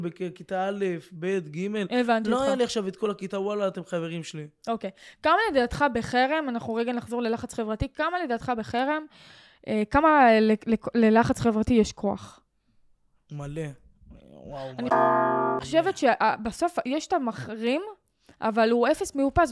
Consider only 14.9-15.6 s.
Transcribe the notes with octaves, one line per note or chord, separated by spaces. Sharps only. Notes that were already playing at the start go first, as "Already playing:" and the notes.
C3 F3 A#3